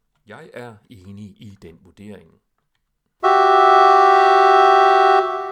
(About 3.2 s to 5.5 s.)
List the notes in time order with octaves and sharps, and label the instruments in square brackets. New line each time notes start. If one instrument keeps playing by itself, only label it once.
[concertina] F#4 G4 E5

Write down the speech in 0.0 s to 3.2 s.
Jeg er enig i den vurdering.